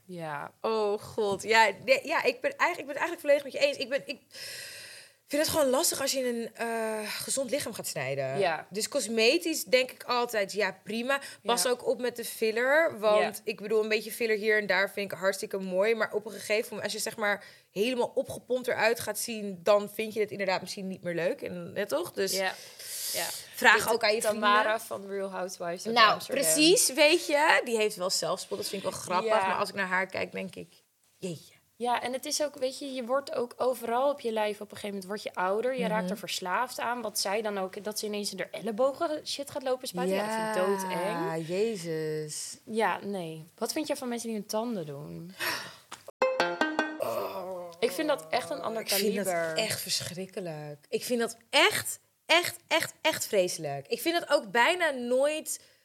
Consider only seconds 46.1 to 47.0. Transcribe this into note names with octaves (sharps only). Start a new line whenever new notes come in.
C5
F3
D#4
D#4